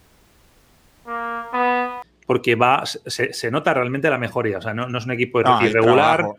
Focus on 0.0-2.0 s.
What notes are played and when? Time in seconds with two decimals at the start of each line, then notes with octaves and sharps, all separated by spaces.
1.07 A#3
1.54 B3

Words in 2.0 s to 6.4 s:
porque va, se, nota realmente la mejoría. O sea, no, es un equipo irregular.